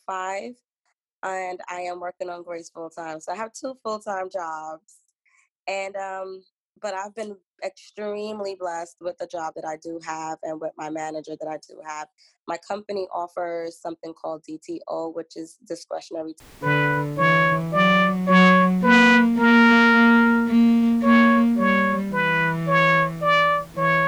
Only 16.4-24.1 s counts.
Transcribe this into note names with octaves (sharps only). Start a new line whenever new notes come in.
D3 B4
E3 C#5
F#3 D5
F#3 C#5
A#3 B4
A#3 A#4
A#3
A#3
A#3 C#5
G3 C#5
E3 B4
C#5
D5
E3 C#5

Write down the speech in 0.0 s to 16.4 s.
five and I am working on Grace full time. So, I have two full time jobs. And um, but I've been extremely blessed with the job that I do have and with my manager that I do have. My company offers something called DTO, which is discretionary